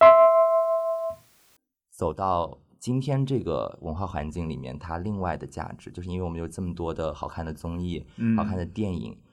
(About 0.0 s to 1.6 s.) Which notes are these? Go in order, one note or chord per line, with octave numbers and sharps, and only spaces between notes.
E5 C6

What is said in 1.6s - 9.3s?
走到今天这个文化环境里面，它另外的价值，就是因为我们有这么多的好看的综艺、嗯好看的电影，